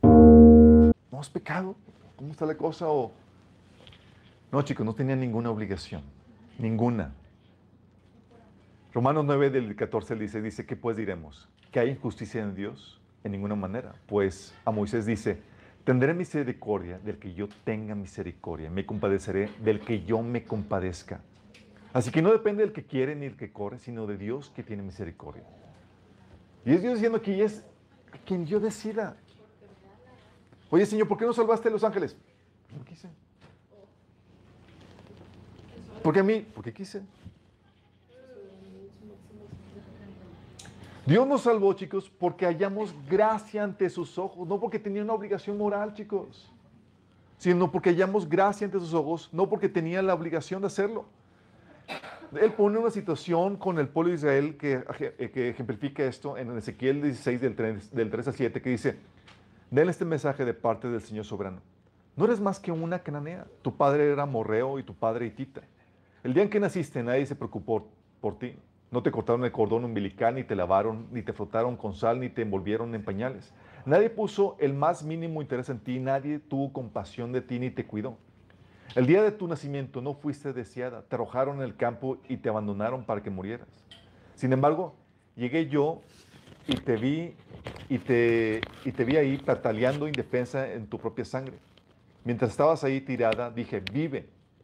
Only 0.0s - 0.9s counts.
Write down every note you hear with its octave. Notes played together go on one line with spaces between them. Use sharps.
D#2